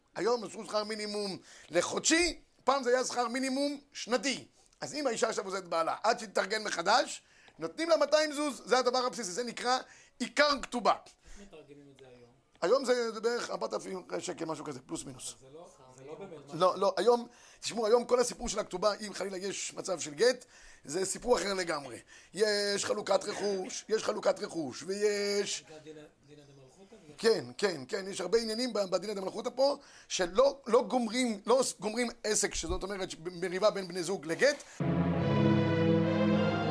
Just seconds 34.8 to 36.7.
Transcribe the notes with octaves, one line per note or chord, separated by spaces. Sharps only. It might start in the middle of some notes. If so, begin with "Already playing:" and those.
Already playing: F2 C#3 E3
G#2 E3 B4
G#2 E3
C5
D#2 D#3 F5